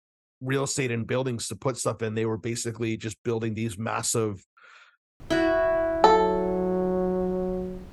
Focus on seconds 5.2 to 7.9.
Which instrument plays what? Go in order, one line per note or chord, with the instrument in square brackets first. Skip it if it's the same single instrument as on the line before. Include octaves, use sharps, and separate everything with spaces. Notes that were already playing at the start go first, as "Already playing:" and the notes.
[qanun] E4 F#4
[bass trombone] F#3 [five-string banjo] A4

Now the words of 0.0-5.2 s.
real estate and buildings to put stuff in they were basically just building these massive